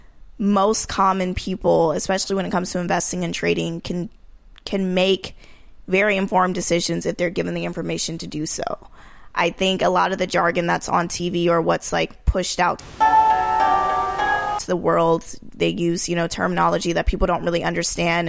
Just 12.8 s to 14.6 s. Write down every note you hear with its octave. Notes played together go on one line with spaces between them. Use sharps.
F#3 A4
F#3
F#3 G4
F#3
F3 G#4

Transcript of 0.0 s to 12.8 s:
most common people, especially when it comes to investing and trading, can can make very informed decisions if they're given the information to do so. I think a lot of the jargon that's on TV or what's like pushed out